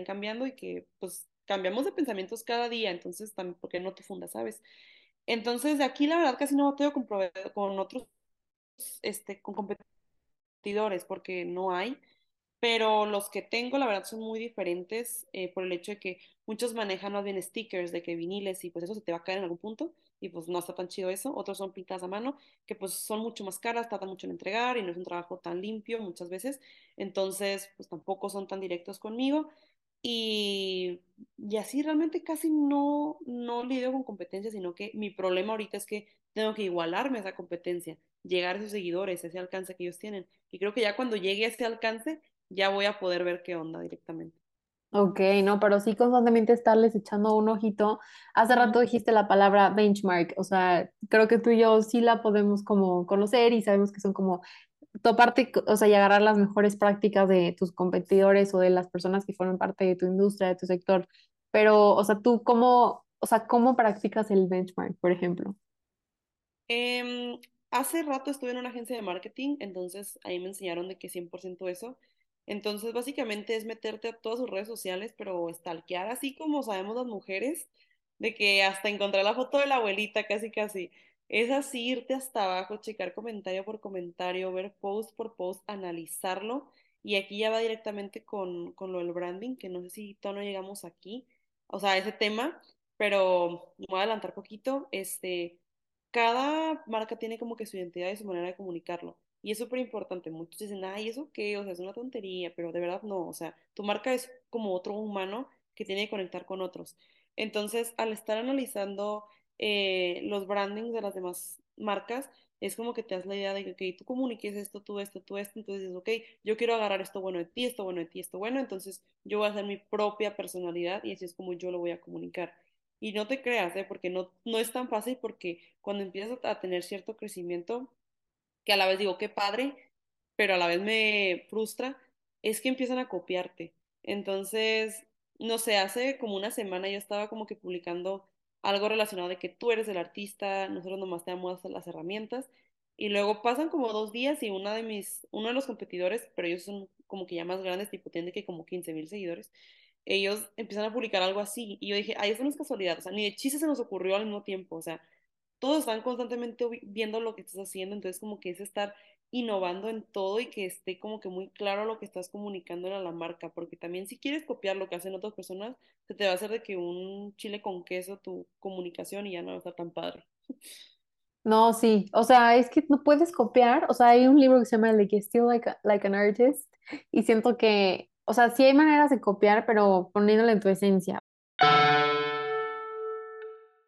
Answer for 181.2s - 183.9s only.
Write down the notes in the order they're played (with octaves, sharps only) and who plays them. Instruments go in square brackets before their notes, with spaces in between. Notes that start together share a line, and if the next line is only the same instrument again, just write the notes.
[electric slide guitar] A4 F#5